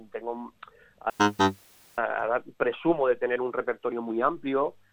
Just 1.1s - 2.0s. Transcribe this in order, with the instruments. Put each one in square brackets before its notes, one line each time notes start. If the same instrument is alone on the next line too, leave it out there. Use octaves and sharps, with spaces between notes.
[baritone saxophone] G#2
G2